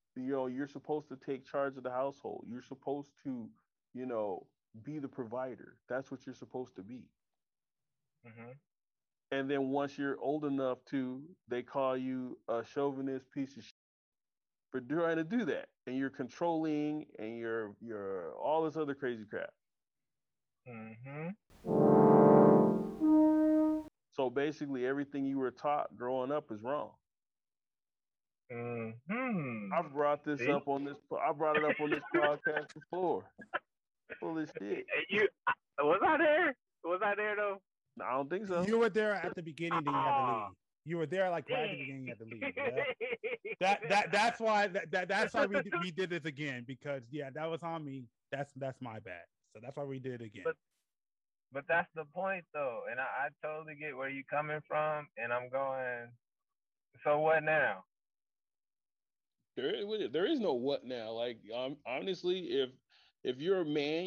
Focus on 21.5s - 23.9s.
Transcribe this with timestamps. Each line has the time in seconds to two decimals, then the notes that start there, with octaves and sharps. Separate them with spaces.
21.66 A#2 D3 D#3 F3 G3 A3
23.02 D#4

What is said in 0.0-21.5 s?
you know, you're supposed to take charge of the household. You're supposed to, you know, be the provider. That's what you're supposed to be. Mm-hmm. And then once you're old enough to, they call you a chauvinist piece of for trying to do that and you're controlling and you're you're all this other crazy crap. Mm-hmm.